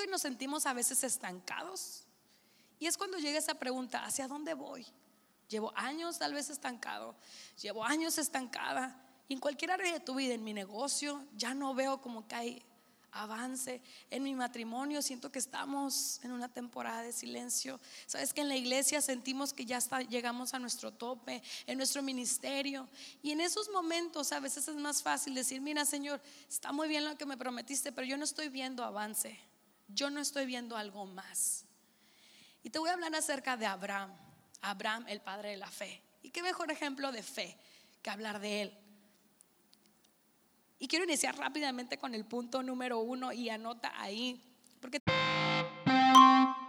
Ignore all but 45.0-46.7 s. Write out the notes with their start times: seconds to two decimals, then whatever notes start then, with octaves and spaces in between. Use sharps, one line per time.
45.08 D#3 C5
45.87 C4 G5
46.15 C6 C#6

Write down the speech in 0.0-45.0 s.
que nos sentimos a veces estancados. Y es cuando llega esa pregunta, ¿hacia dónde voy? Llevo años tal vez estancado, llevo años estancada. Y en cualquier área de tu vida, en mi negocio, ya no veo como que hay avance. En mi matrimonio siento que estamos en una temporada de silencio. Sabes que en la iglesia sentimos que ya llegamos a nuestro tope, en nuestro ministerio. Y en esos momentos a veces es más fácil decir, mira Señor, está muy bien lo que me prometiste, pero yo no estoy viendo avance. Yo no estoy viendo algo más. Y te voy a hablar acerca de Abraham. Abraham, el padre de la fe. ¿Y qué mejor ejemplo de fe que hablar de él? Y quiero iniciar rápidamente con el punto número uno y anota ahí, porque